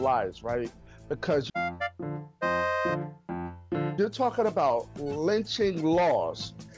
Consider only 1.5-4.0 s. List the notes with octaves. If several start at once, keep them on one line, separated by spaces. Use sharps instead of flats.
F2 F5
D5 F5
D3 F3
F2 C5 D#5
D3 F3
F2
D3 F3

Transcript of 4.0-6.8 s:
you're talking about lynching laws